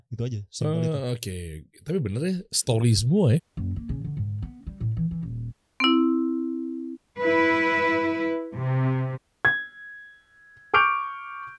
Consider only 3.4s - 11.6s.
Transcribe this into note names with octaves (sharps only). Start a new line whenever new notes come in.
F#1
A#3
C#3
D3
G#2
B3
G3
A2
E3
E3
D#1
C4 E4
E4 B4
C3
G#6
C#6 D6 F6 G6 D7 F7